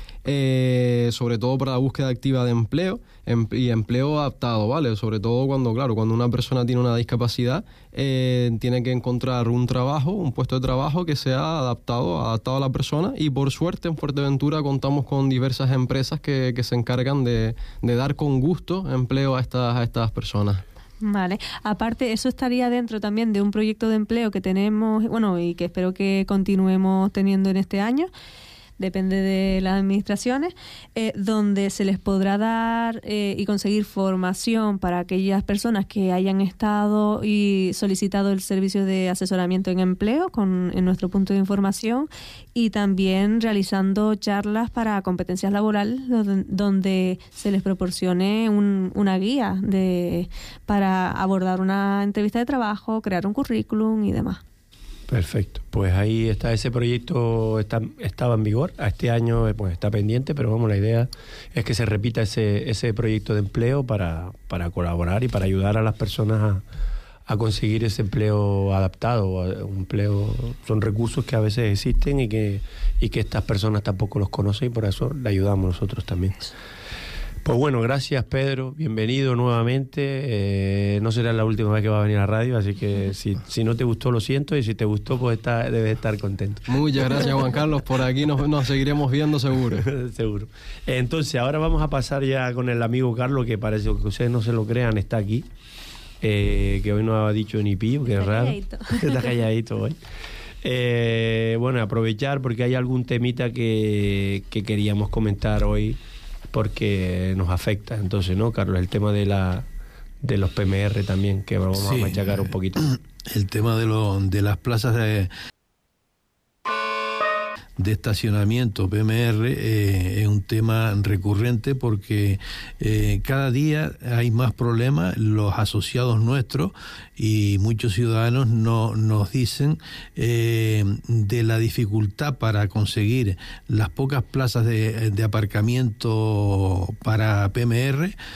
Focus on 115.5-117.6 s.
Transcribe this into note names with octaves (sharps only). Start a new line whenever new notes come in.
A3 C#5 C6 D6 F#6
D#5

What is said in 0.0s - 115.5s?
eh, sobre todo para la búsqueda activa de empleo em- y empleo adaptado, ¿vale? Sobre todo cuando, claro, cuando una persona tiene una discapacidad, eh, tiene que encontrar un trabajo, un puesto de trabajo que sea adaptado, adaptado a la persona y por suerte en Fuerteventura contamos con diversas empresas que, que se encargan de, de dar con gusto empleo a estas, a estas personas. Vale. Aparte, eso estaría dentro también de un proyecto de empleo que tenemos, bueno, y que espero que continuemos teniendo en este año. Depende de las administraciones, eh, donde se les podrá dar eh, y conseguir formación para aquellas personas que hayan estado y solicitado el servicio de asesoramiento en empleo con, en nuestro punto de información y también realizando charlas para competencias laborales donde, se les proporcione un- una guía de, para abordar una entrevista de trabajo, crear un currículum y demás. Perfecto. Pues ahí está ese proyecto, está, estaba en vigor. A este año eh, pues está pendiente, pero vamos, la idea es que se repita ese, ese proyecto de empleo para, para colaborar y para ayudar a las personas a, a conseguir ese empleo adaptado, un empleo, son recursos que a veces existen y que, y que estas personas tampoco los conocen y por eso le ayudamos nosotros también. Pues bueno, gracias Pedro, bienvenido nuevamente. Eh, no será la última vez que va a venir a la radio, así que si, si no te gustó lo siento y si te gustó pues está, debes estar contento. Muchas gracias Juan Carlos, por aquí nos, nos seguiremos viendo seguro. seguro. Entonces ahora vamos a pasar ya con el amigo Carlos, que parece que ustedes no se lo crean, está aquí. Eh, que hoy no ha dicho ni pío, que es raro. Calladito. está calladito hoy. Eh, bueno, aprovechar porque hay algún temita que, que queríamos comentar hoy porque nos afecta. Entonces, ¿no, Carlos? El tema de la de los PMR también, que vamos a machacar un poquito. El tema de, lo, de las plazas de,